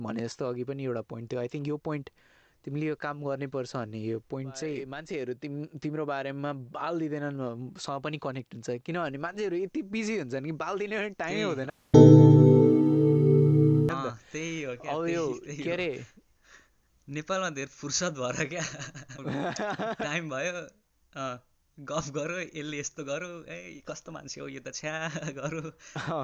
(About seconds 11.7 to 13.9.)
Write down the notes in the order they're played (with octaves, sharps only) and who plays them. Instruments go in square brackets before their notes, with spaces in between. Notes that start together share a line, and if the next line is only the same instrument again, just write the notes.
[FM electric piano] A#2 D3 B3 D#4 G4 A4